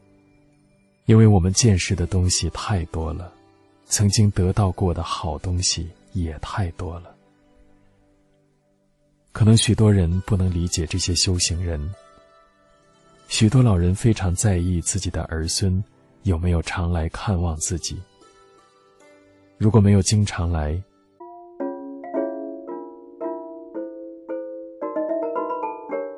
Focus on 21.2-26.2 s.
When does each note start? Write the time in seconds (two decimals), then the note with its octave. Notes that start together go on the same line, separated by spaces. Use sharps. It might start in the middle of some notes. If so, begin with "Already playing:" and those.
Already playing: F4 F5
21.60 C#4 F4 G#4 C#5
22.04 F5
22.14 C#4 E4 F4 G#4 C#5 E5
22.68 D4 F4 A#4
23.21 D4 E4 F4 A#4 E5
23.75 E4 A4 C5
24.29 E4 A4 C5
24.82 D#4 F#4 A#4 D5
24.96 D#4 D#5
25.09 E4 E5
25.22 A#4 A#5
25.36 D#4 F#4 A#4 B4 B5
25.50 B4 B5
25.63 A4 A5
25.89 D4 G4 A#4 C#5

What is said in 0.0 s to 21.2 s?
因为我们见识的东西太多了。曾经得到过的好东西也太多了。可能许多人不能理解这些修行人。许多老人非常在意自己的儿孙有没有常来看望自己。如果没有经常来，